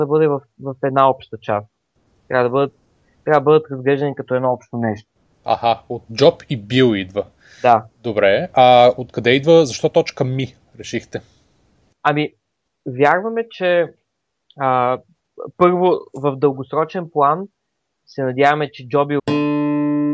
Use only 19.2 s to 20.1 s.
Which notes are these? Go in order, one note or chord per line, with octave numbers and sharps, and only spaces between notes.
D3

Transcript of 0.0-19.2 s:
да бъде в, в една обща част. Трябва да бъдат, трябва да бъдат разглеждани като едно общо нещо. Аха, от job и bio идва. Да. Добре, а откъде идва, защо точка ми решихте? Ами, вярваме, че а, първо в дългосрочен план се надяваме, че Jobio